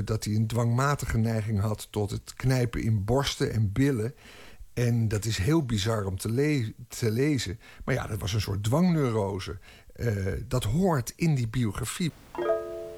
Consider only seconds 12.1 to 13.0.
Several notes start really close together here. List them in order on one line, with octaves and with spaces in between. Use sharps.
B5 F4 D5 A4 E5